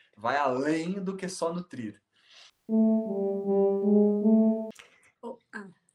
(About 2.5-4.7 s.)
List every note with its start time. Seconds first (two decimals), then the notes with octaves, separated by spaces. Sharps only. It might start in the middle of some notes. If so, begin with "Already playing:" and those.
2.69 A3
3.07 G3
3.45 G3
3.83 G#3
4.22 A3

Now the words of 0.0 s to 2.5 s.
vai além do que só nutrir.